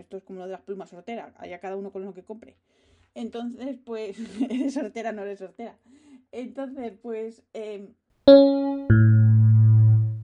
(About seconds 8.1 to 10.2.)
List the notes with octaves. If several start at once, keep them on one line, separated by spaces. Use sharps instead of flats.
C#4
A2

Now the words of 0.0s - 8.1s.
Esto es como lo de las plumas sorteras, allá cada uno con lo que compre. Entonces, pues, eres sortera, no eres sortera. Entonces, pues, em,